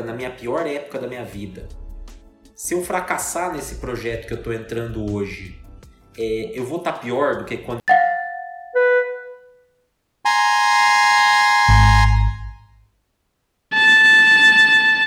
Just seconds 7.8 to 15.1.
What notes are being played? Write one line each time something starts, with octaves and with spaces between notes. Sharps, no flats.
F5 F#5 A6
B4
G#5 A#5 C6
G#1
A5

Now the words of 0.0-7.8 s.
na minha pior época da minha vida. Se eu fracassar nesse projeto que eu estou entrando hoje, é, eu vou estar tá pior do que quando